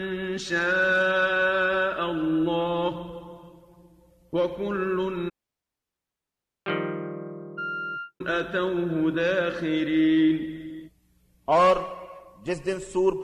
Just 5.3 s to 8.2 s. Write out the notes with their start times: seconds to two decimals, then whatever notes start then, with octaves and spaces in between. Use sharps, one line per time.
6.66 D#3 F3 G3
7.58 F6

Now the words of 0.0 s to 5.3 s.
شَاءَ اللَّهُ وَكُلٌّ